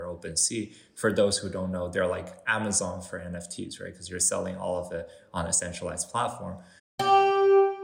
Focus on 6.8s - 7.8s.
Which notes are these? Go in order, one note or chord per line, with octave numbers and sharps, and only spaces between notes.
G4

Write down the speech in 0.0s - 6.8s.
OpenSea. For those who don't know, they're like Amazon for NFTs, right? Because you're selling all of it on a centralized platform.